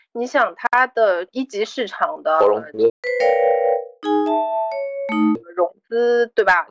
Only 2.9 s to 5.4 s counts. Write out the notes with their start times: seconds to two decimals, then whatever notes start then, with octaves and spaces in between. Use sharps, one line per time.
3.04 B4 C5
3.20 A#4 B4 C#5 D5 F5 G5
4.03 D#4 G#4 G#5
4.26 E5 A5
4.72 C#5
5.09 A3 D#4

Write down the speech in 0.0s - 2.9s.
你想它的一级市场的活融资